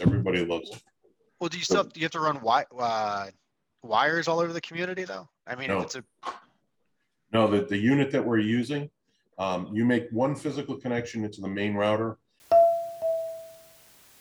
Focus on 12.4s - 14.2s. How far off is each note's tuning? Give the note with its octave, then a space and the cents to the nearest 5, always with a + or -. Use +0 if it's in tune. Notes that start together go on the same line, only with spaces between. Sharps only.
E5 +40
E5 -10